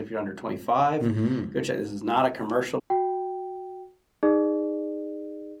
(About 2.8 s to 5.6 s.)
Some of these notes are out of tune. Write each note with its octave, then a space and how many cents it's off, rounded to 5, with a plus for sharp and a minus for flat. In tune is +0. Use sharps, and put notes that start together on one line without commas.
F#4 -10 G5 -5
D#4 +0 G#4 -20 D5 +40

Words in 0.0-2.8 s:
if you're under 25. Go check. This is not a commercial.